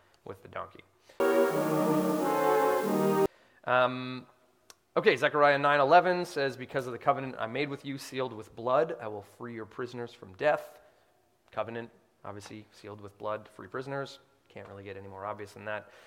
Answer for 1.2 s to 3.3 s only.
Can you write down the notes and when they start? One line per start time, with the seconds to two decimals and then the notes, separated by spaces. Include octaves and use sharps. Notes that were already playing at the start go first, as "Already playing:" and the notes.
Already playing: B3 E4 G4 A#4 C#5
1.55 D#3 F#3 A3 D4
2.21 C#4 F#4 A4 C5
2.86 D#3 G3 A#3 D#4 G4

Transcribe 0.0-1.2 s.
with the donkey.